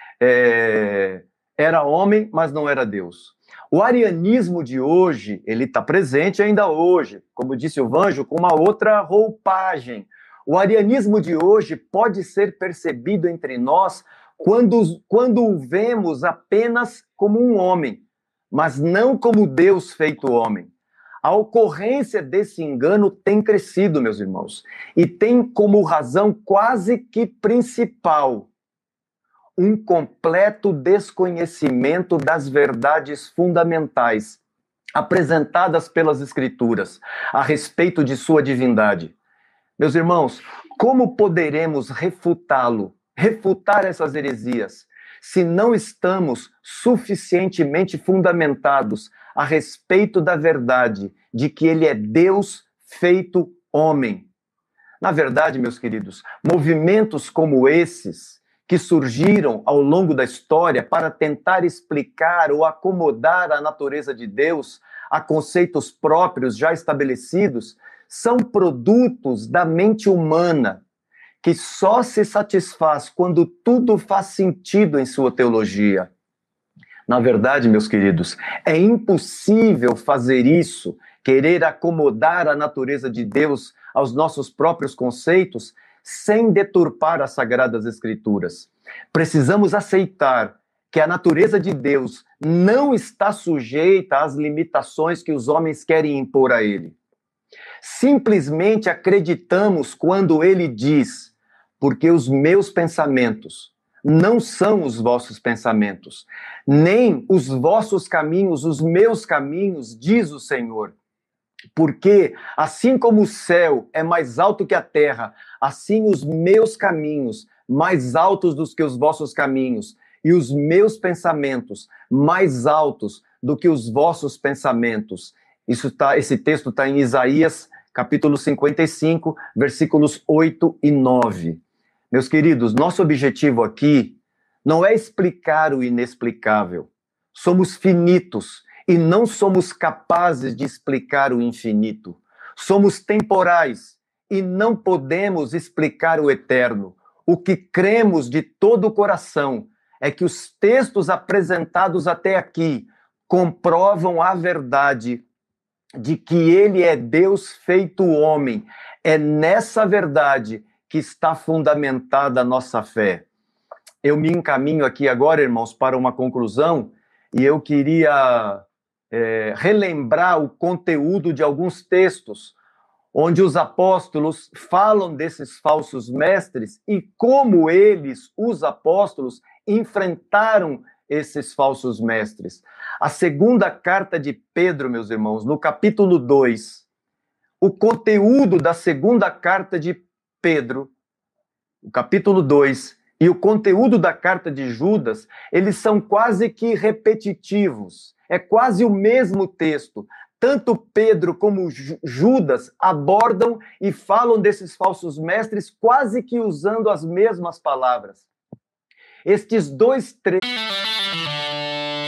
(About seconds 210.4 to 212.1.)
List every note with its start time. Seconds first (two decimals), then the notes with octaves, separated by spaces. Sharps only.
210.43 B3
210.56 A3
210.70 G3
210.84 A3
210.99 G3
211.12 E3
211.27 D3